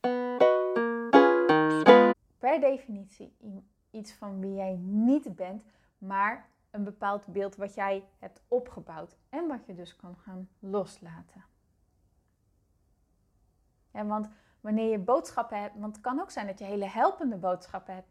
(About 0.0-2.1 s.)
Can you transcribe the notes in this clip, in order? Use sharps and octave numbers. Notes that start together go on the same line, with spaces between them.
B3
F#4 B4 D#5
A#3
C#4 F4 G#4 B4
D#3
G#3 B3 F4 B4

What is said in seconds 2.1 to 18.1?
per definitie iets van wie jij niet bent, maar een bepaald beeld wat jij hebt opgebouwd en wat je dus kan gaan loslaten. Ja, want wanneer je boodschappen hebt, want het kan ook zijn dat je hele helpende boodschappen hebt